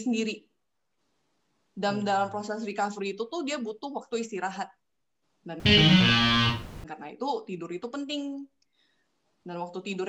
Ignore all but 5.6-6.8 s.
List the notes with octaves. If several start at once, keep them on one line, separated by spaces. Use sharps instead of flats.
G#3
D#3
F#3
A#2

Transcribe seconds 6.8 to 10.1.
karena itu tidur itu penting. Dan waktu tidur